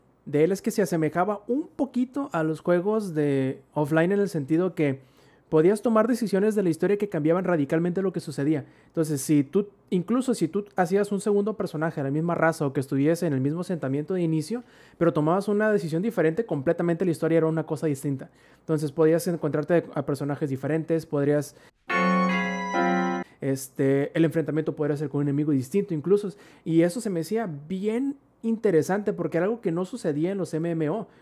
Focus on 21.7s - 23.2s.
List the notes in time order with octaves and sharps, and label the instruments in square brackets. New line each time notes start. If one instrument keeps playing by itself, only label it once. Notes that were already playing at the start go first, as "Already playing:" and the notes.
[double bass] F#3 C4 [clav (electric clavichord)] F4 F#4 A4 [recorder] C#6
[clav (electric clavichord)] G#4 F5 [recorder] B5
[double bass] F#3 [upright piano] C4 F4